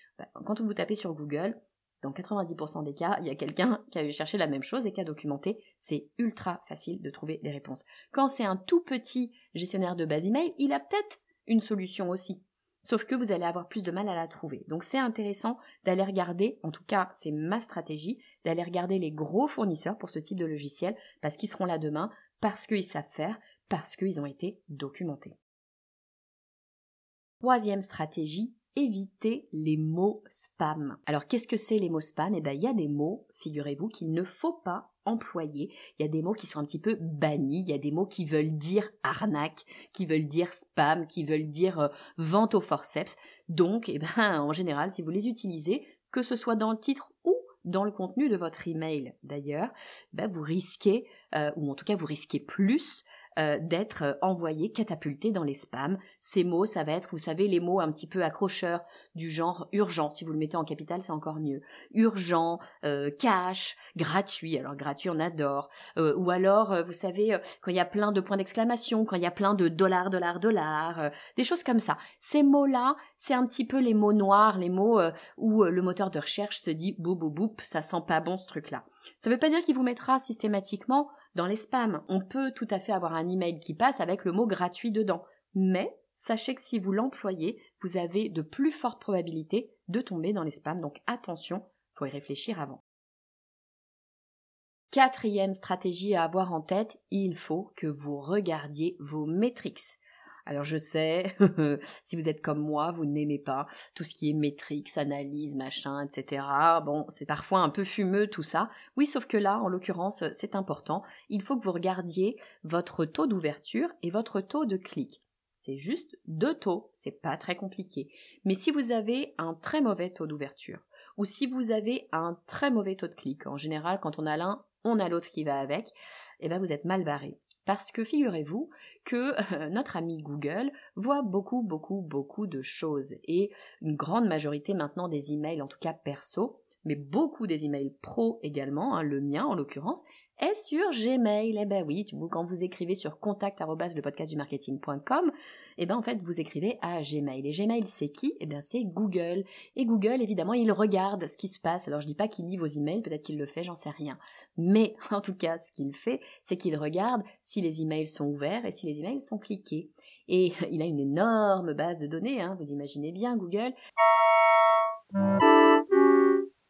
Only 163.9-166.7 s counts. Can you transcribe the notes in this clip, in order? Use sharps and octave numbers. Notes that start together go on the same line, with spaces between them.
E5 A#5 C#6
G#2 B2 G3
D4 E4 G4 A4 A5 B5
C#4 F#4 G4